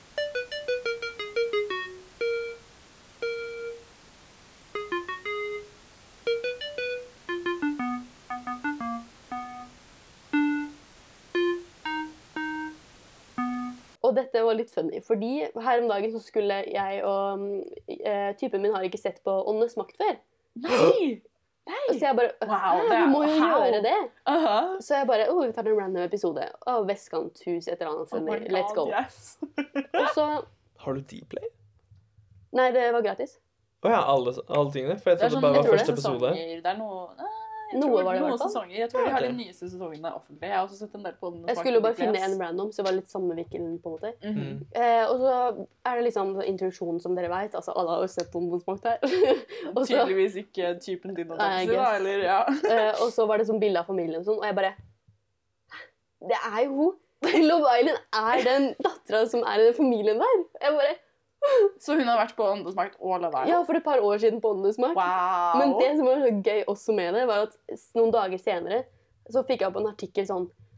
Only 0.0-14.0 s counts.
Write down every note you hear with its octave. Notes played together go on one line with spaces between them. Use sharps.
D5
B4
D5
B4
A#4
A#4
G#4
A#4
G#4
F#4
A#4
A#4
G#4
F4
F#4
G#4
A#4
B4
D5
B4
F4
F4
D4
B3
B3
B3
D4
A#3
B3
D4
F4
D#4
D#4
B3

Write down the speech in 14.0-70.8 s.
Og dette var litt funny, fordi her om dagen så skulle jeg og eh, typen min har ikke sett på Åndenes makt før. Nei! Så jeg bare Wow, «Hæ, er- Vi må jo how?» gjøre det. Aha. Så jeg bare oh, vi tar en random episode av Vestkanthus, et eller annet. Oh God. Let's go. Yes. Og så Har du Dplay? Nei, det var gratis. Å ja, alle, alle tingene? For jeg Det trodde sånn, det bare var første er episode. sesonger. Det er noe Nei, jeg Noe tror var det i noen hvert fall. sesonger. Jeg tror de har de nyeste sesongene offentlig. Jeg har også sett en del på den. Jeg skulle bare finne en random, så det var litt samme vinkelen, på en måte. Mhm. Eh, og så er det liksom introduksjon, som dere vet. Altså, alle har jo sett på makt her. Også, Tydeligvis ikke typen din å danse, da, eller ja. eh, og så var det sånn bilde av familien og sånn, og jeg bare Det er jo hun! Love Island er den dattera som er i den familien der. Jeg bare Så hun har vært på åndesmakt og Love Ja, for et par år siden på åndesmakt. Wow! Men det som var så gøy også med det, var at noen dager senere så fikk jeg opp en artikkel sånn